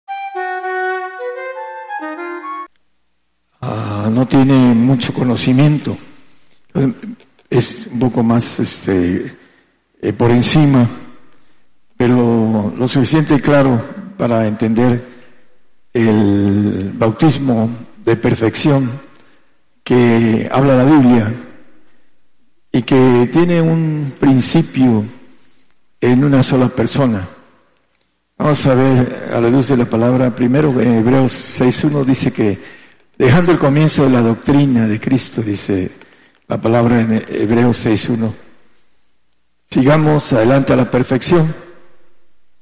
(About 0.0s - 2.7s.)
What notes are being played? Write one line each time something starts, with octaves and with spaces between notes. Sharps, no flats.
G5
F#4
F#4
B4
C5
A5
G#5
D#4
F4
C#6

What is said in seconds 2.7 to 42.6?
ah, no tiene mucho conocimiento. Es un poco más este, eh, por encima, pero lo suficiente claro para entender el bautismo de perfección que habla la Biblia y que tiene un principio en una sola persona. Vamos a ver a la luz de la palabra, primero en Hebreos 6.1 dice que dejando el comienzo de la doctrina de Cristo, dice la palabra en Hebreos 6.1, sigamos adelante a la perfección